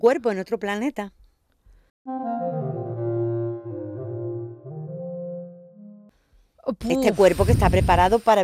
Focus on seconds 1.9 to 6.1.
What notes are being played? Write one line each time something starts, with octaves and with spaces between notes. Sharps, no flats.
C4
C4
A#3
F3
D#3
C3
A#2
A#2
A#2
A#2
G#2
C3
A#2
C3
D#3
F3
G#3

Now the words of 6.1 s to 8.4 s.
Este cuerpo que está preparado para